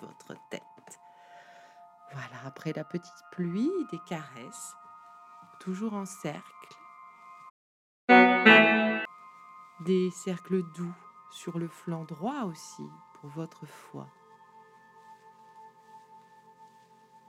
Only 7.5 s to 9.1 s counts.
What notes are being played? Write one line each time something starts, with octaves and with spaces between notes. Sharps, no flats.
F#3 B3
E3 A3